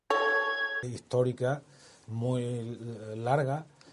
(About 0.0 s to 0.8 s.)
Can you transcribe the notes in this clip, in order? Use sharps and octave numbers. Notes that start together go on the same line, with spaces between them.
A4 C#5 G#6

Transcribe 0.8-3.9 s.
histórica muy eh, larga